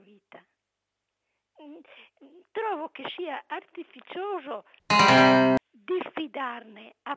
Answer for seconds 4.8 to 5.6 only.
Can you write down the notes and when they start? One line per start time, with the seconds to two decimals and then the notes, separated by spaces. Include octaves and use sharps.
4.90 G#3
4.99 G3
5.08 C3
5.17 G3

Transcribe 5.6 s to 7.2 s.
diffidarne a